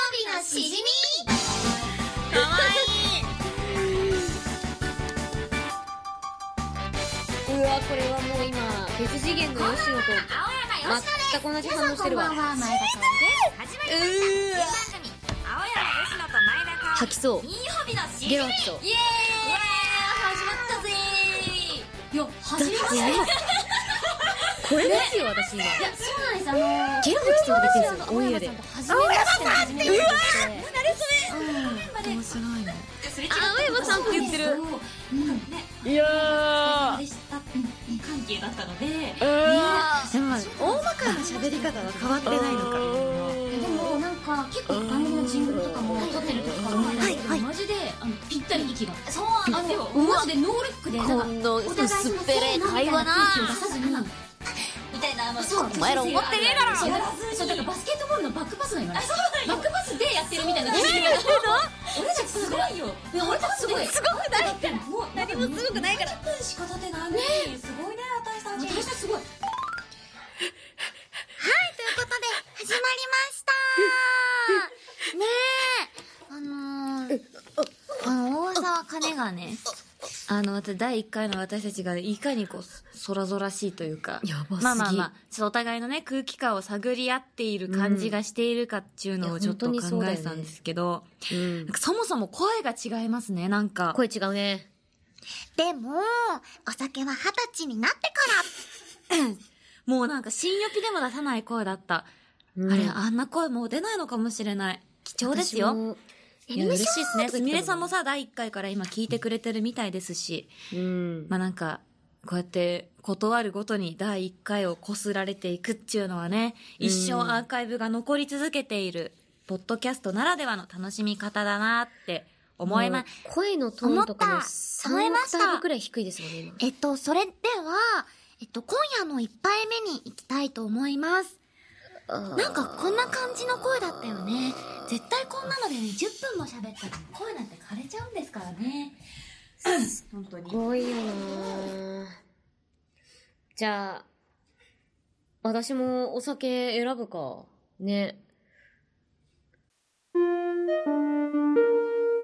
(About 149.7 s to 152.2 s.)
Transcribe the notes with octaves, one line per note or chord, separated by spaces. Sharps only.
F4
D#5
D4
D4
A#4